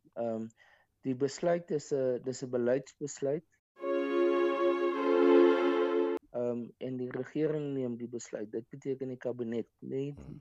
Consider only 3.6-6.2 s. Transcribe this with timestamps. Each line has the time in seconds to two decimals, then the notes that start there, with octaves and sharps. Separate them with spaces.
3.79 C#4 F4 G#4 C#5
4.92 C#4 F4 A4 C5